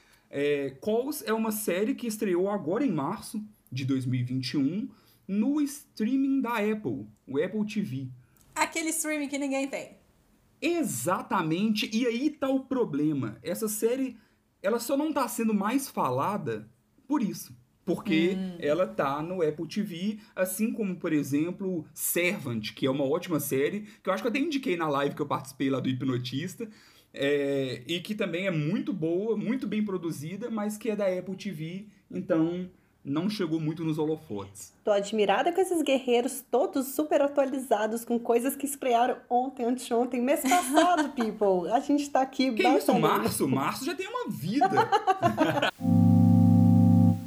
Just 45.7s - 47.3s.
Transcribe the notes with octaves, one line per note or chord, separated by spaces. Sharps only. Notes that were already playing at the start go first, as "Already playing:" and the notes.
G#2 F3 A#3 C4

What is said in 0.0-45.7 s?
É, Calls é uma série que estreou agora em março de 2021 no streaming da Apple, o Apple TV. Aquele streaming que ninguém tem. Exatamente, e aí tá o problema. Essa série, ela só não tá sendo mais falada por isso. Porque ela tá no Apple TV, assim como, por exemplo, Servant, que é uma ótima série, que eu acho que eu até indiquei na live que eu participei lá do Hipnotista, é, e que também é muito boa, muito bem produzida, mas que é da Apple TV, então não chegou muito nos holofotes. Tô admirada com esses guerreiros todos super atualizados, com coisas que estrearam ontem, anteontem, mês passado, people. A gente tá aqui Que isso, março? Março já tem uma vida.